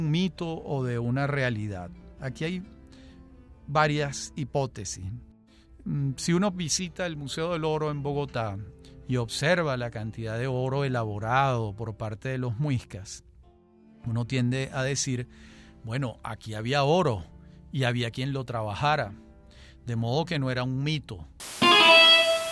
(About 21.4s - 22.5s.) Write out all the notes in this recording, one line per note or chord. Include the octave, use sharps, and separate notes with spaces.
F4
G#4
E4
E5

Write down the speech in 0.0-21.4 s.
un mito o de una realidad? Aquí hay varias hipótesis. Mm, si uno visita el Museo del Oro en Bogotá, y observa la cantidad de oro elaborado por parte de los muiscas, uno tiende a decir, bueno, aquí había oro y había quien lo trabajara, de modo que no era un mito,